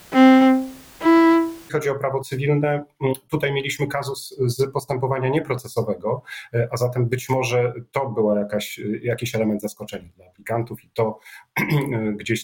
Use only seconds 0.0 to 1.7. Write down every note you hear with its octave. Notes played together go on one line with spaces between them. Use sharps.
C4
E4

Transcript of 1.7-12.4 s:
chodzi o prawo cywilne, mm, tutaj mieliśmy kazus z postępowania nieprocesowego, a zatem być może to była jakaś, jakiś element zaskoczenia dla aplikantów i to gdzieś